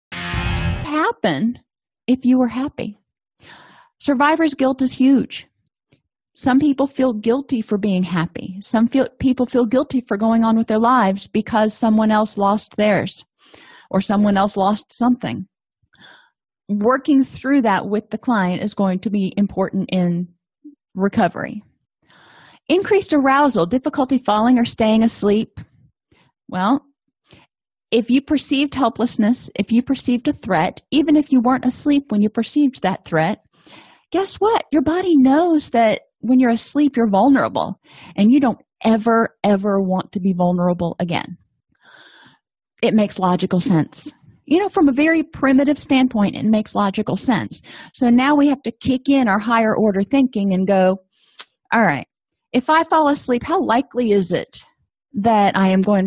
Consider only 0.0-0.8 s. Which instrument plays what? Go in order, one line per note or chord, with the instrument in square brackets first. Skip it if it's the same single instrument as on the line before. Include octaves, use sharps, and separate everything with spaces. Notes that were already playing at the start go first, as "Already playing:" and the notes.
[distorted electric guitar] F2
[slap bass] G#1
E1
E2